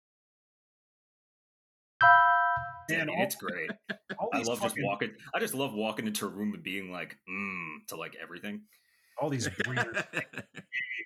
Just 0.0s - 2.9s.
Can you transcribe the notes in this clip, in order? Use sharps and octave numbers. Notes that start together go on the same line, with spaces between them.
F5 B5 E6 G6